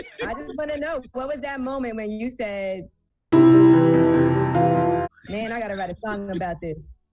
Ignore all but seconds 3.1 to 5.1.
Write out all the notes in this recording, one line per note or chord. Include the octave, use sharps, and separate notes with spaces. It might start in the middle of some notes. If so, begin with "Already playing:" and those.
C3 E4
G3
E3
F2
C3
G3
E3 F4
F2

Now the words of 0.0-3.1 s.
I just want to know what was that moment when you said,